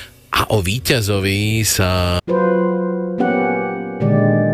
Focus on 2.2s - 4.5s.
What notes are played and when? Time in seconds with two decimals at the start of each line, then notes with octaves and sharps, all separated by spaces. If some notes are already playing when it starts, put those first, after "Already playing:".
2.27 F#3 F4 F#4 B4 C5
3.18 A#3 B3 C#4 G4 F#5
4.00 A#2 D3 D#3 G#3 G4 D5